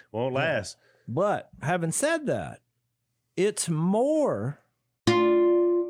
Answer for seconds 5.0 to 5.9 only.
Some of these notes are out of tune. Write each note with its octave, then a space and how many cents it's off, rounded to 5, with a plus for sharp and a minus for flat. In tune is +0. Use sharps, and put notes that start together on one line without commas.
D4 +0 F4 +0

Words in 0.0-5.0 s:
Won't last. But having said that, it's more,